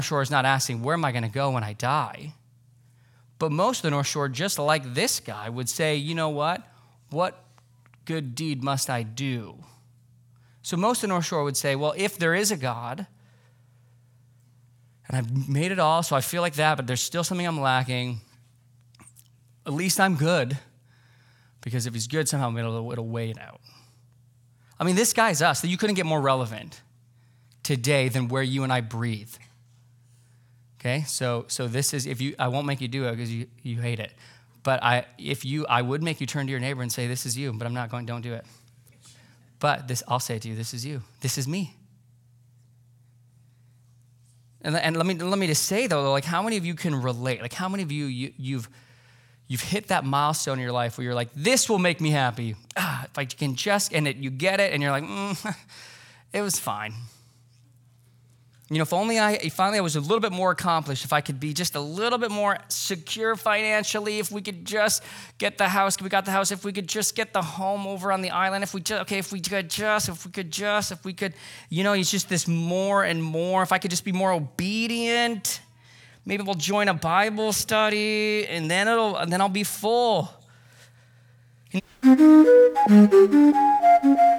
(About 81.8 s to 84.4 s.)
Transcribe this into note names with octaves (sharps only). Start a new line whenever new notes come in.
C4
D#4
B4
G#5
G#3
G4
D4
G#5
F5
C#4
F5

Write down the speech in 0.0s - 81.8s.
Shore is not asking, where am I going to go when I die? But most of the North Shore, just like this guy, would say, you know what? What good deed must I do? So most of the North Shore would say, well, if there is a God, and I've made it all, so I feel like that, but there's still something I'm lacking, at least I'm good. Because if he's good, somehow it'll, it'll weigh it out. I mean, this guy's us. You couldn't get more relevant today than where you and I breathe. Okay, so so this is if you I won't make you do it because you, you hate it. But I if you I would make you turn to your neighbor and say, This is you, but I'm not going, don't do it. But this I'll say to you, this is you. This is me. And, and let me let me just say though, like how many of you can relate? Like how many of you, you you've you've hit that milestone in your life where you're like, this will make me happy. Ah, if I can just and it you get it, and you're like, mm, it was fine. You know, if only I, if finally I was a little bit more accomplished, if I could be just a little bit more secure financially, if we could just get the house, we got the house, if we could just get the home over on the island, if we just, okay, if we could just, if we could just, if we could, you know, it's just this more and more. If I could just be more obedient, maybe we'll join a Bible study and then it'll, and then I'll be full. And